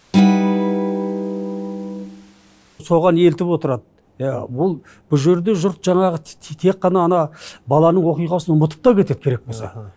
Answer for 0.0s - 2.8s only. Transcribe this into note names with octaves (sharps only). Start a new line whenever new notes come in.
G3 D#4 E4 B4 F#5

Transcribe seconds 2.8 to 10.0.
соған елтіп отырады. Иә бұл бұл жерде жұрт жаңағы тек қана ана баланың оқиғасын ұмытып та кетеді керек болса.